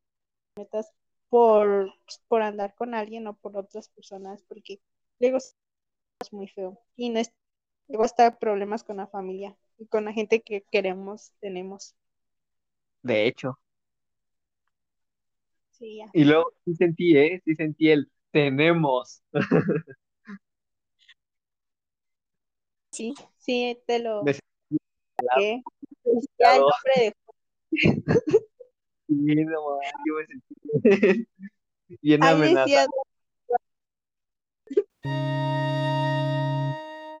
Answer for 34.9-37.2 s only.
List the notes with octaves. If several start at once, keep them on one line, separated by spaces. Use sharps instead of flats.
C#3 D#4 A#5